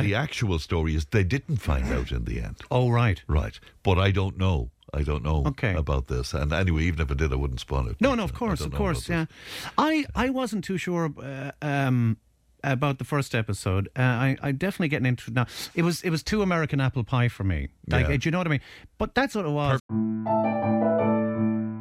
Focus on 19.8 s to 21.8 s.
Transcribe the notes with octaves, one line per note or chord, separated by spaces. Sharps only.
A2
A2 E5 A5
D5 G5
A2 D5 G5
B4 E5
A2 A4 D5
A2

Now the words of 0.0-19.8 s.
the actual story is they didn't find out in the end. Oh, right, right. But I don't know. I don't know Okay. about this. And anyway, even if I did, I wouldn't spawn it. No, no, of course, of course, yeah. I I wasn't too sure uh, um, about the first episode. Uh, I I definitely getting into it now. It was it was too American apple pie for me. Like, Yeah. do you know what I mean? But that's what it was.